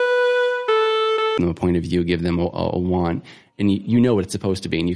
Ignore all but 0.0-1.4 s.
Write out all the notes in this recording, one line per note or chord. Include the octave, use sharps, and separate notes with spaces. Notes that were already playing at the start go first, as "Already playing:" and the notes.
Already playing: B4
A4
A4